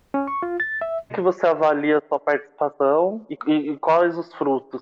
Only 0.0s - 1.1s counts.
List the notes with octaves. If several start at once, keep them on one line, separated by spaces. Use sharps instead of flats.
C#4
C#6
F4
A6
E5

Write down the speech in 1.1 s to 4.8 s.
que você avalia a sua participação e, e- e quais os frutos